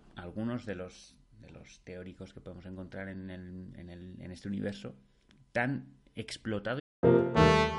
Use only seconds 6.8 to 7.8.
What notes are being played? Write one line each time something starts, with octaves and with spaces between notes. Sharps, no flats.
C3 F3 A#3
D#2 D#3 G3 A3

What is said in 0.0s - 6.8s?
algunos de los, de los teóricos que podemos encontrar en, el, en, el, en este universo, tan explotado